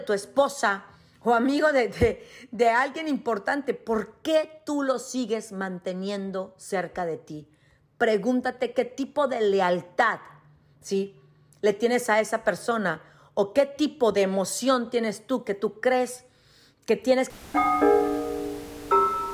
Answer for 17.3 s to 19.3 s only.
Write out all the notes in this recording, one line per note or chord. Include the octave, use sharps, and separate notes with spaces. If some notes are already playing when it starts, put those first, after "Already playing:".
D4 F#5 G5 B5 D#6
D4 G#4 A#4 D#5
G4 A#5 B5 E6